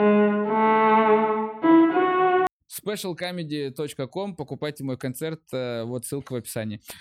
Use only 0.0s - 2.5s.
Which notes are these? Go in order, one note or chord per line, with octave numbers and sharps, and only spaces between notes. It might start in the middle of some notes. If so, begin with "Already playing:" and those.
Already playing: G#3
A3
E4
F#4